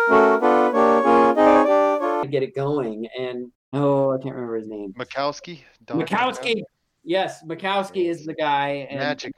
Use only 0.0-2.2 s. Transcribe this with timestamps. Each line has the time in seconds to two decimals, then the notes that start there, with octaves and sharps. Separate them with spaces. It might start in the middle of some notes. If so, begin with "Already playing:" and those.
Already playing: A#4
0.10 A3 C#4 F#4 A4
0.41 B3 D4 F4 A4 B4
0.73 A#3 D4 G4 C#5
1.04 A#3 C#4 F4 G#4
1.36 C4 D#4 G#4 D#5
1.46 D5
1.54 C#5
1.64 D4 G4 D5
2.00 D4 F4 A4 C#5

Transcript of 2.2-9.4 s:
of get it going. And oh, I can't remember his name. Majkowski? Don Majkowski. Yes, Majkowski is the guy. And, Magic